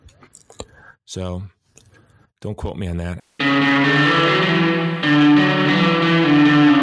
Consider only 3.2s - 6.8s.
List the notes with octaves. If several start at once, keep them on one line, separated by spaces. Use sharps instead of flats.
C#3
C#3
D3
E3
F#3
F#3
E3
D3
F#3
D3
E3
E3
D3
D3
C#3